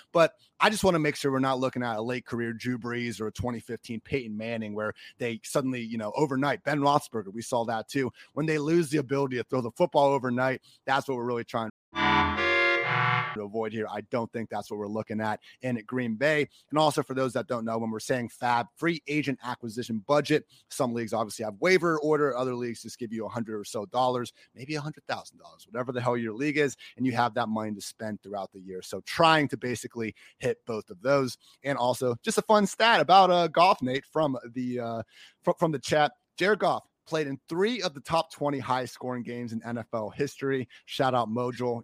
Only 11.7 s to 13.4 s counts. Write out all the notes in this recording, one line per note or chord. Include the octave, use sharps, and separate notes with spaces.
E2 D3 G#3 D4 E4 D6
F4 G4 A#4 C#5 F5
B2 D3 E3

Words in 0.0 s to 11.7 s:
But I just want to make sure we're not looking at a late career Drew Brees or a 2015 Peyton Manning where they suddenly, you know, overnight, Ben Roethlisberger, we saw that too. When they lose the ability to throw the football overnight, that's what we're really trying